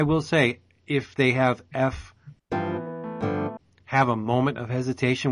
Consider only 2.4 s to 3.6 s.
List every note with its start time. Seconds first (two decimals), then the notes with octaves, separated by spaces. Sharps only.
2.52 G2 E3 F3 C4 F4
2.69 B3
2.86 B3
3.04 A3
3.21 G2 D3 F3 B3
3.38 A3